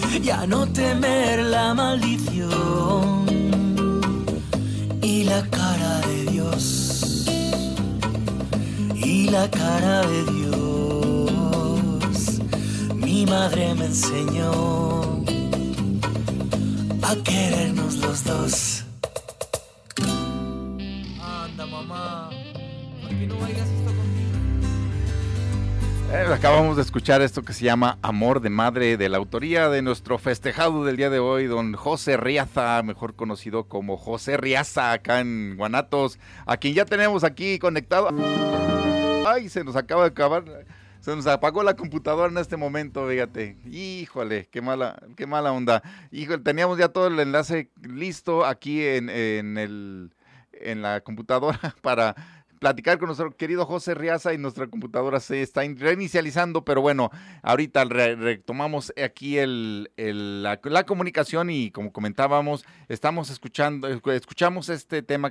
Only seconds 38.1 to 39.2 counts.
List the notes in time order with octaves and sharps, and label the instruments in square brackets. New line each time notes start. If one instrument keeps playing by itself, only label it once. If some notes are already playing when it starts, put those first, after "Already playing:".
Already playing: [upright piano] D3
[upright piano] G3 [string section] D#5
[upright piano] G3
[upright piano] F2 [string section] D#5
[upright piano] G3
D4
A4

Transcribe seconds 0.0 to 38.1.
y a no temer la maldición. Y la cara de Dios y la cara de Dios. Mi madre me enseñó a querernos los dos Eh, acabamos de escuchar esto que se llama Amor de Madre, de la autoría de nuestro festejado del día de hoy, don José Riaza, mejor conocido como José Riaza, acá en Guanatos, a quien ya tenemos aquí conectado.